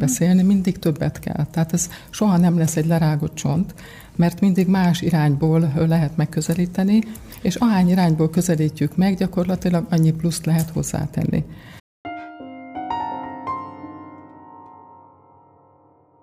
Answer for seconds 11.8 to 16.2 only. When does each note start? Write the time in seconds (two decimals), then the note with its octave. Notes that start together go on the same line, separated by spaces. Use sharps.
12.05 D#4 F5
12.40 C4
12.75 D#4 F#5
12.90 A#5
13.00 A5
13.11 C4
13.23 A#5
13.47 C4 C6
13.83 D#4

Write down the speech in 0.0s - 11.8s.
beszélni, mindig többet kell. Tehát ez soha nem lesz egy lerágott csont, mert mindig más irányból lehet megközelíteni, és ahány irányból közelítjük meg, gyakorlatilag annyi pluszt lehet hozzátenni.